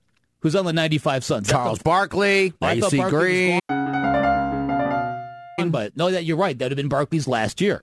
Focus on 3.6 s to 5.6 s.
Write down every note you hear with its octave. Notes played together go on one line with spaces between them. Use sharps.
C#3 F#5
C#3
F#5
C#2 F5
D5
C#2 F5
C#3
C#3
B2 F5
D5
B2
F5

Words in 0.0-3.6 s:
Who's on the 95 Suns? I Charles thought- Barkley, I thought AC Barkley was Green.